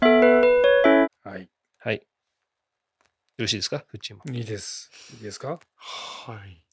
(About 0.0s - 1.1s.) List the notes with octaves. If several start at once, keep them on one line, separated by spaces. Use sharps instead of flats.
B3 A4 E5
B4
B4
C#5
C#4 E4 A4 E5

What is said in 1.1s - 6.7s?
ど。はい。はい。よろしいですか？フッチーも。いいです。いいですか？はい。